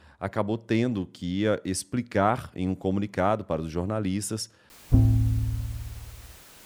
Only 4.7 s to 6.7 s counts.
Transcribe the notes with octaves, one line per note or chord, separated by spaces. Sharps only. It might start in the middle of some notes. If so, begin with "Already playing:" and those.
D1 A1 A2 C4